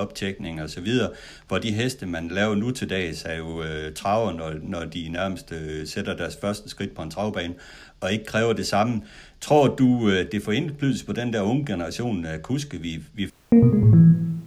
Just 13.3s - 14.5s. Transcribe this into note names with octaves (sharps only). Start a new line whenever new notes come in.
A#3
B2
G#3
A2
E3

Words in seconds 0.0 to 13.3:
optjekning osv., så hvor de heste, man laver nu til dags, er jo øh, traver, når, når de nærmest øh, sætter deres første skridt på en travbane, og ikke kræver det samme. Tror du, øh, det får indflydelse på den der unge generation af kuske, vi, vi